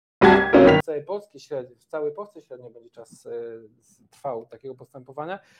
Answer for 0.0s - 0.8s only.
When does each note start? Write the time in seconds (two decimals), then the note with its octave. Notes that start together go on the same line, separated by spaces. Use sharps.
0.21 F#1 C2 G3 F#4 A5 G#6
0.33 G4
0.53 C3 F#3 A#3 C#4 F4 A#4
0.65 G1 D#3 B6 F7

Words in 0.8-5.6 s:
całej Polsce średnio, w całej Polsce średnio będzie czas trwał takiego postępowania,